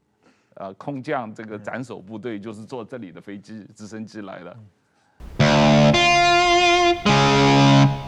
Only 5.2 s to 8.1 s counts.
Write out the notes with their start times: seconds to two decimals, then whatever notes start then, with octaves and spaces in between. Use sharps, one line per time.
5.40 D2
5.94 F4
7.06 C#3 G#3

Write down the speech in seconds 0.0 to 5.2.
啊，空降这个斩首部队就是坐这里的飞机直升机来的。